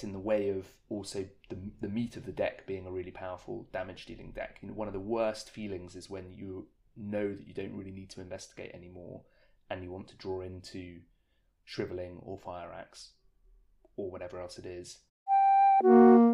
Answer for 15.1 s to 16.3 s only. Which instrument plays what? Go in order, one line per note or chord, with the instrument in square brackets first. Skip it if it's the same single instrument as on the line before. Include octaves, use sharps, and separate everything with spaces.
[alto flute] G5
[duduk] A#3 [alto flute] F#4